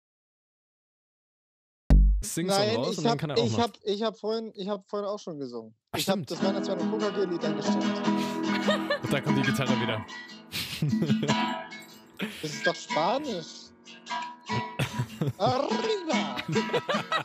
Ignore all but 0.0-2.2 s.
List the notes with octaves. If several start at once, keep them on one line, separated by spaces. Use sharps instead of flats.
G1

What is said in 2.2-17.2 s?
Sing-Song raus ich und dann habe kann er auch ich mal. hab, ich hab vorhin, ich hab vorhin auch schon gesungen. Ich habe das Weihnachtsmann und Coca-Cola-Lied angestimmt. Und da kommt die Gitarre wieder. Das ist doch Spanisch. Arriba!